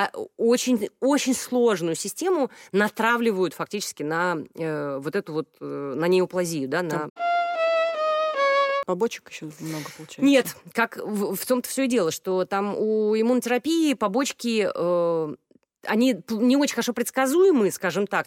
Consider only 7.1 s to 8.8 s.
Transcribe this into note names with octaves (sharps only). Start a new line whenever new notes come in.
F5
E5
D#5
C#5